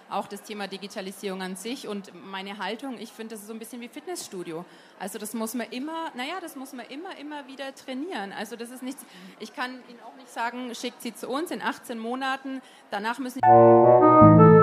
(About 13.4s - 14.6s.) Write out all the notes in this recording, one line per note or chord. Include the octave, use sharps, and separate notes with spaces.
A#2 F#5 A5
B2
D#4
A2 E3
A4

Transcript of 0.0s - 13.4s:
auch das Thema Digitalisierung an sich und meine Haltung, ich finde, das ist so ein bisschen wie Fitnessstudio. Also das muss man immer, naja, das muss man immer, immer wieder trainieren. Also das ist nichts, ich kann Ihnen auch nicht sagen, schickt Sie zu uns in 18 Monaten, danach müssen